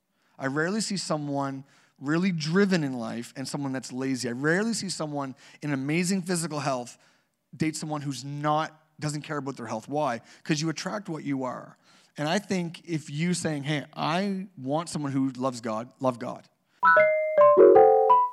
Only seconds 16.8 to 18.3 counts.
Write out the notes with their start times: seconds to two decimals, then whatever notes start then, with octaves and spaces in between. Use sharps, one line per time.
16.83 B5 E6 F#6
16.97 D#5 C7
17.38 D5 C6
17.57 E4 F#4 G#4 A#4 C#5
17.75 A4 C5 F#5 G5
18.10 B5